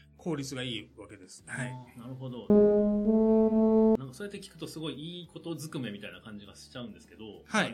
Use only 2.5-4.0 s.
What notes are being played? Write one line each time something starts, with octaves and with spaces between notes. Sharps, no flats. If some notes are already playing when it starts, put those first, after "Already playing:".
Already playing: G#3
A3
A3